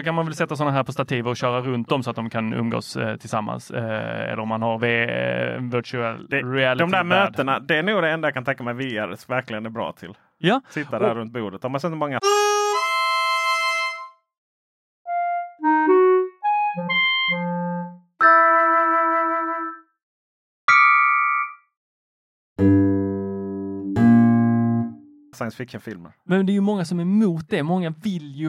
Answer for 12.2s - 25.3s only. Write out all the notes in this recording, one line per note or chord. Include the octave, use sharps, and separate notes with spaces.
G#4
E5 C6
F5
D#4
F#4
G#5
F3
C6
F3
E4 E6 G6 A6
D6 D#6 F6 B6 C#7 D7
G2
A#2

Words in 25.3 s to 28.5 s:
science fiction-filmer. Men det är ju många som är emot det. Många vill ju